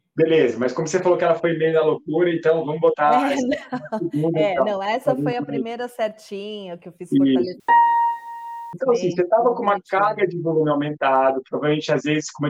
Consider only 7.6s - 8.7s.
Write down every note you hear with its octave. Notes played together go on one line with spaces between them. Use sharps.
A#5